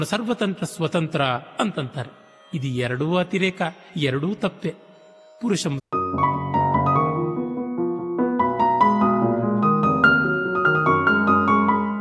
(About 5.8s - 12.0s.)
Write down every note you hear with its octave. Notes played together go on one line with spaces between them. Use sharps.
F#2 D#6
F#1 C#6
B5
F#1
F#1 A#5
F#1 B5
D#6
D#3 C#6
F3
B3
B3
F3
F3
B3
B1 B5
B1 A#5
G#3 B5
B1 D#6
A#2
G#3
D#3 D#6
F1 D#6
D#2 F6
F#3
F#3
D#6
D#3 F6
D#6
F#2 C#6
G#3 F6
F#2 D#6
G#3 C#6
G#3 B5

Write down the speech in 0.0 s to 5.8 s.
ಸರ್ವತಂತ್ರ ಸ್ವತಂತ್ರ ಅಂತಂತಾರೆ. ಇದು ಎರಡೂ ಅತಿರೇಕ, ಎರಡೂ ತಪ್ಪೆ. ಪುರುಷಂ